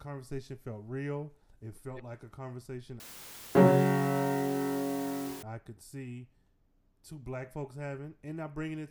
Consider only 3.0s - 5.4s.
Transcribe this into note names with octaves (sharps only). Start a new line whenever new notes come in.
C#3 F#3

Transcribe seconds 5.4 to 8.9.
I could see two black folks having, and not bringing it